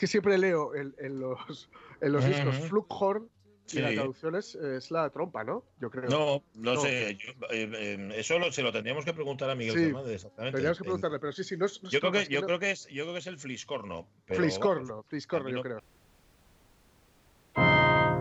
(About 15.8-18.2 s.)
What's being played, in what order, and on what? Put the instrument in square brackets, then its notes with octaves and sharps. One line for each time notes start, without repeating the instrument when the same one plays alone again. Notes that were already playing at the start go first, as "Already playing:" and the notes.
[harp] A#1 E6 [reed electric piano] E2 G2 C#3 [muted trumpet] D#4 [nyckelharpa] C6